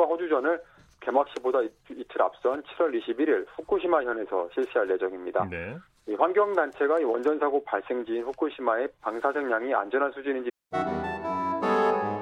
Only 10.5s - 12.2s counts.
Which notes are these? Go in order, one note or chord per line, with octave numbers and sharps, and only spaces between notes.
F#2 D#3 F#4 E5 F#5
E2 G3
A5
F#2 E4
G3 G#3 B3 G#4 A4 C#5
G#2